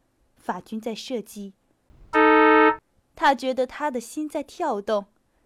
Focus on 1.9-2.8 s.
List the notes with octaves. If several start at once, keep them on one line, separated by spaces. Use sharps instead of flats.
D#4 A4